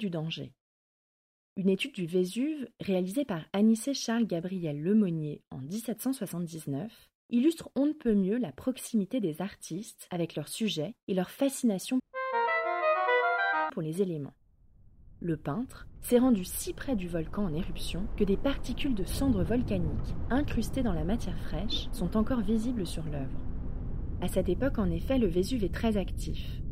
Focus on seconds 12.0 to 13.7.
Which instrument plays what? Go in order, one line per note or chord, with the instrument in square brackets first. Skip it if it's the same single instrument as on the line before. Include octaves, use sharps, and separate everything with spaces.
[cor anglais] C5
A#4
E5
F4
D#5
F#4
B4
F5
G5
D#4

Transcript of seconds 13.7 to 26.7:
pour les éléments. Le peintre s'est rendu si près du volcan en éruption que des particules de cendres volcaniques incrustées dans la matière fraîche sont encore visibles sur l'œuvre. À cette époque, en effet, le Vésuve est très actif.